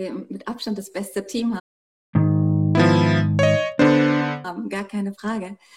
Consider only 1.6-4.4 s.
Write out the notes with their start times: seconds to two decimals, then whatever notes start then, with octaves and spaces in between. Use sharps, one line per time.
2.15 G#2 D#3
2.75 F3 B3 E4
3.39 C#5 D#5
3.79 D3 B3 D4 C5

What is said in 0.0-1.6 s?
wir mit Abstand das beste Team